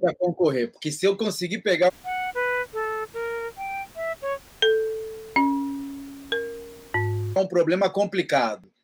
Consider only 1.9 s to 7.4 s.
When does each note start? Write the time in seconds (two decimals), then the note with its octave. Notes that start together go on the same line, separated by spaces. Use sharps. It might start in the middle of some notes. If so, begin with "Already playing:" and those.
2.05 F#5
2.35 B4
2.73 A4
3.14 A#4
3.57 G5
3.96 E5
4.22 C#5
4.62 A4
5.36 C#4
6.32 A#4
6.94 G#2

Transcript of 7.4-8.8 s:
um problema complicado